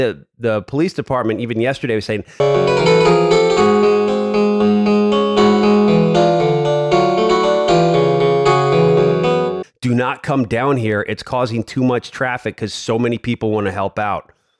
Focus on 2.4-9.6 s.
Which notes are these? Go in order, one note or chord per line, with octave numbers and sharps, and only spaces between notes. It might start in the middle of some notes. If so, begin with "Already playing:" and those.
Already playing: C#3 D5 E5
F#2
B4
E3 A#4
A4 B4
B4
F3 G#4 A#4
C4 G4 A4
G4
G#2 F#4 G#4
G#3
C4
G#3
G#2
G#3
C#4
G#2 E4 F#4
G#3
E3
D4 F4
D3
D4
F#3 F4
A3
E4 F#4
D4
E3 F4 G4
C#3
C#3
C#3 F#4 G#4
E3
F#2
B3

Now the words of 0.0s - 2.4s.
The the police department even yesterday was saying,